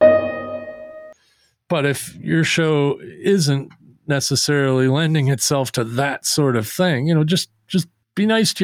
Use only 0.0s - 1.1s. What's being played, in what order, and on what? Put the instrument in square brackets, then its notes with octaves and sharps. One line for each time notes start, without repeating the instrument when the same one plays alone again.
[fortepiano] D#5